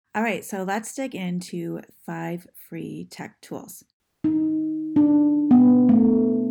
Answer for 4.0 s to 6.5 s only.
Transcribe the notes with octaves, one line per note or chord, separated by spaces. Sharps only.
D#4
D4
B3
A3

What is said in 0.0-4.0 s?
All right, so let's dig into five free tech tools.